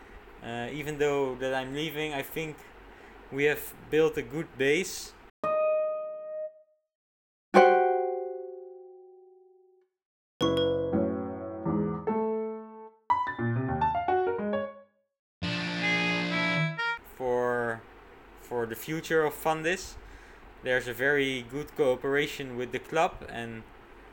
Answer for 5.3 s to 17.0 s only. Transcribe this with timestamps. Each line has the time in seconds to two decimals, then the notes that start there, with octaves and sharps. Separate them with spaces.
5.44 D#5
7.54 F#4 G4 C5 F#5
10.41 F#1 E4 B4 C#6
10.57 B4
10.92 F#2 A2 C#4
11.66 E2 G#2
12.07 A3 A4
13.10 B5
13.27 A6
13.39 A#2
13.56 C3
13.68 D#2
13.81 A5
13.95 F5
14.08 F#4
14.27 A#4
14.38 G#3
14.53 C#5
15.44 F3 D4
15.82 G#4
16.31 E4
16.78 A#4